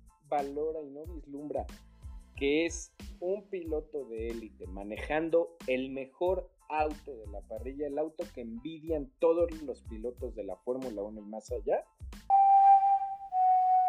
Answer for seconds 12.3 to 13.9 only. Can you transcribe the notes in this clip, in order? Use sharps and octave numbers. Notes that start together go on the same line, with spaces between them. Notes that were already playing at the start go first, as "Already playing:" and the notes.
Already playing: G5
F#5